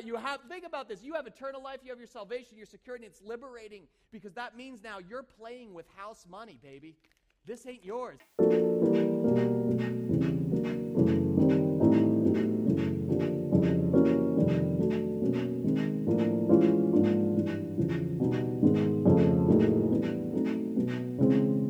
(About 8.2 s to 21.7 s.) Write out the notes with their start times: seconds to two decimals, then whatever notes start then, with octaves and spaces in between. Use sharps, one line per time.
8.39 F3 A#3 D4 F#4 A4
8.81 E3 G3 A#3
9.24 B2 G3 A#3
9.67 B2 F#3 A3
10.09 E2 C#3 E3 G3 C4
10.52 F#3 A#3 D4
10.95 F#2 C#3 E3 A3
11.37 D#3 G3 C4
11.80 A2 E3 G3 C4 D#4
12.23 A2 F#3 B3 D#4 G4
12.66 F#2 C#3 E3 A3
13.08 D3 F3 A#3 D4 G4
13.50 F2 C#3 E3 G3
13.93 E3 G3 A#3 C#4 F#4
14.36 F2 C3 D#3 G3
14.79 F#3 A3 D4 F#4
15.22 B2 F#3 A#3 C#4
15.64 D#3 G#3 C4
16.07 A2 F3 A#3 D4
16.49 E3 G#3 C#4 F4
16.93 G#2 F3 A#3 D4 F4
17.34 G2 E3 G3
17.78 E2 C#3 F3
18.20 B2 G3 B3 D#4
18.62 G#2 D#3 G#3 B3
19.06 F2 C#3 F3 A3
19.48 A2 F#3 A#3 D#4 G#4
19.90 E3 G3 B3 D4
20.33 F#3 A3 C4 D#4
20.76 B2 F#3 B3
21.18 C#3 E3 G#3 C4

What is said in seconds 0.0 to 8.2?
You have, think about this. You have eternal life, you have your salvation, your security. It's liberating because that means now you're playing with house money, baby. This ain't yours.